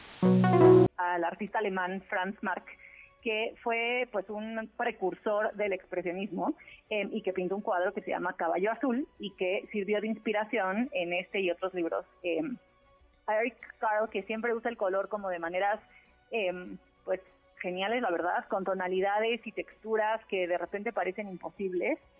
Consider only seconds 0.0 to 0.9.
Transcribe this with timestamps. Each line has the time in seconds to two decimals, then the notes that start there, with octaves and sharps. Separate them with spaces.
0.23 B2 F#3
0.44 F#4
0.53 F4
0.61 B2 F#3 E4